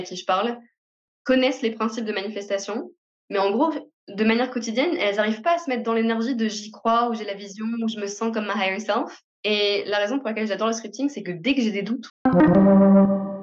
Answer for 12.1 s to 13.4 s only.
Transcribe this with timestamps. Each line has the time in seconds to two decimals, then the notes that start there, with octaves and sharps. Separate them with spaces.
12.25 C4
12.33 F3
12.40 D#4
12.47 F3
12.55 G3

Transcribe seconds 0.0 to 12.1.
qui je parle connaissent les principes de manifestation, mais en gros, de manière quotidienne, elles n'arrivent pas à se mettre dans l'énergie de j'y crois ou j'ai la vision ou je me sens comme ma higher self. Et la raison pour laquelle j'adore le scripting, c'est que dès que j'ai des doutes